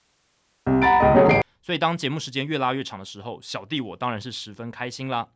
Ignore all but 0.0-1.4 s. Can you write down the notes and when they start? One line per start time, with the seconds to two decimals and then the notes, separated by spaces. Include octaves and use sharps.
0.66 C2
0.82 F#5 A#5 B5 A6 D7
1.00 C#2 D#5
1.15 F#3 A3 C#4 G#4 C#5
1.28 A1 C7 D7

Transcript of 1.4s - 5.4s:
所以当节目时间越拉越长的时候，小弟我当然是十分开心啦。